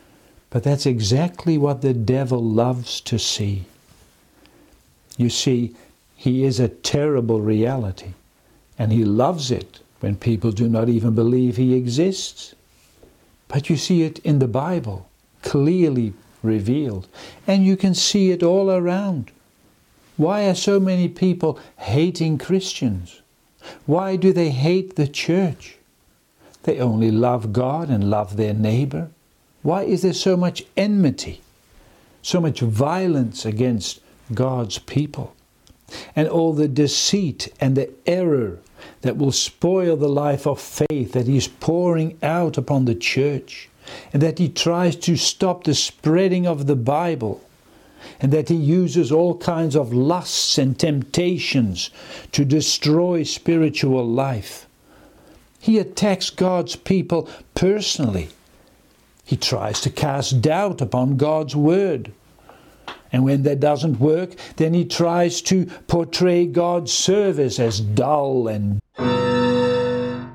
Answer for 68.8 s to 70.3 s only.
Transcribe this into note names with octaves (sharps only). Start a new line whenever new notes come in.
G1 B2 B4 A#5 E6 A6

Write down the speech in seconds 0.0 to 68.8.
But that's exactly what the devil loves to see. You see, he is a terrible reality, and he loves it when people do not even believe he exists. But you see it in the Bible clearly revealed. And you can see it all around. Why are so many people hating Christians? Why do they hate the church? They only love God and love their neighbor. Why is there so much enmity, so much violence against God's people? And all the deceit and the error that will spoil the life of faith that He's pouring out upon the church and that he tries to stop the spreading of the Bible, and that he uses all kinds of lusts and temptations to destroy spiritual life. He attacks God's people personally. He tries to cast doubt upon God's word. And when that doesn't work, then he tries to portray God's service as dull and